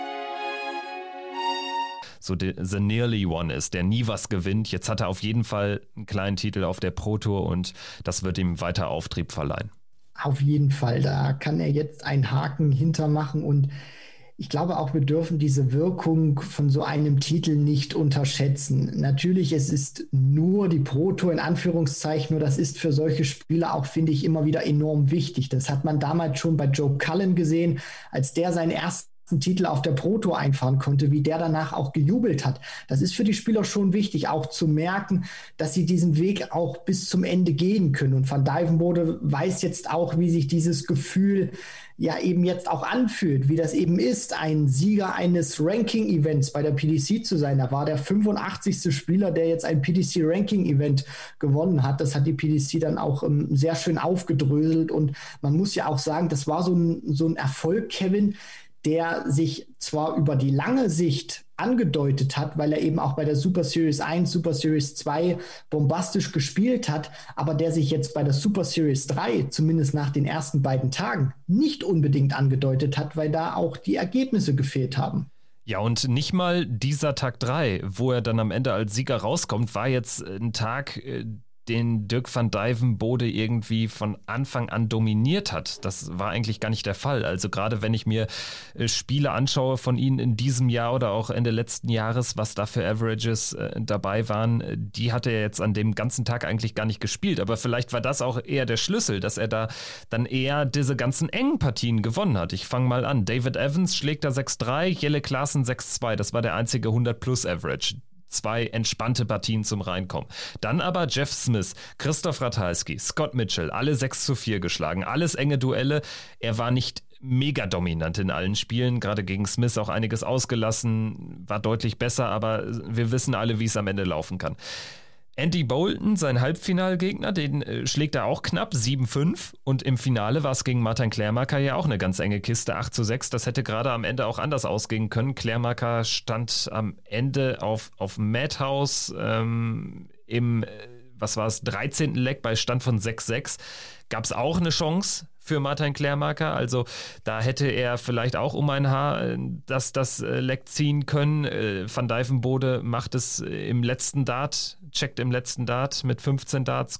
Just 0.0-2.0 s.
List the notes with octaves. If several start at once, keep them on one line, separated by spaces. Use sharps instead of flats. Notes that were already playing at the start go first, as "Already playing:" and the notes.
Already playing: C#4 F4 G#4 F#5
G#5
C#4 F#4
A#5